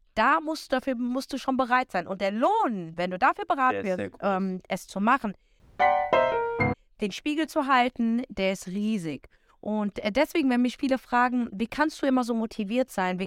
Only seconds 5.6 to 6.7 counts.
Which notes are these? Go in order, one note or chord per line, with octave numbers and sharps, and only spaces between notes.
D5 F#5 G5 A#5 C6 B6
C5 D#5 E5 A#5
A#4
G#1 C#2 B3 C7